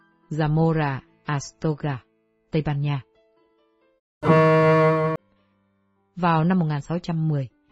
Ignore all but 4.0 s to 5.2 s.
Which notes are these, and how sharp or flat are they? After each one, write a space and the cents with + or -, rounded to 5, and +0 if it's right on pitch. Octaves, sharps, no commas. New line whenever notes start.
D#3 +30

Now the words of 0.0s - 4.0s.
Zamora, Astoga, Tây Ban Nha.